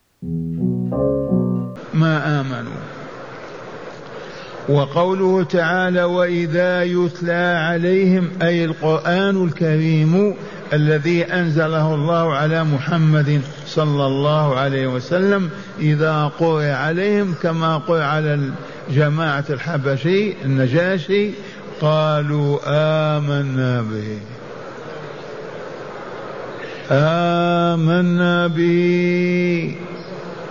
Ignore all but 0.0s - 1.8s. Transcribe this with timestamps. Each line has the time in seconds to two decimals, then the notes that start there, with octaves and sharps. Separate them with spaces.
0.22 E2
0.57 B2 F#3
0.92 C#2 C5 D5
1.27 B2 F#3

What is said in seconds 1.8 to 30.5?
ما آمنوا. وقوله تعالى وإذا يتلى عليهم أي القرآن الكريم الذي أنزله الله على محمد صلى الله عليه وسلم إذا قرئ عليهم كما قرئ على جماعة الحبشي النجاشي قالوا آمنا به. آمنا به.